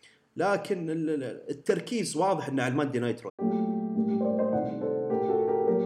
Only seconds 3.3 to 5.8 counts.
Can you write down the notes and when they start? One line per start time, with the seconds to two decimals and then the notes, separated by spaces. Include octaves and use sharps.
3.39 A#2 F#3 A3 G4
3.95 A2 G3 A#3 G4
4.10 G4
4.20 C5
4.24 A#4 D5
4.39 C5 D#5
4.53 C2 C3 D#3 A3 D5 F#5
4.81 A4 C5
5.10 A2 A3 G4 A#4
5.28 F#4 A4
5.47 G4 A#4
5.67 A#2 F#3 G4 A#4